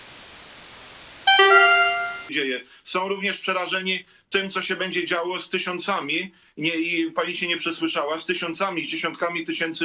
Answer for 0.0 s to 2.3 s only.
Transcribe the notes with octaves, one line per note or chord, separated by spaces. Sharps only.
G5
G4
F5